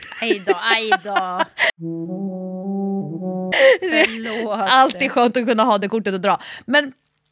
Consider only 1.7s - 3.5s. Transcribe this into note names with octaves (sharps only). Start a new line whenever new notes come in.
E3
F#3
G3
F#3
G3
D3
E3
F#3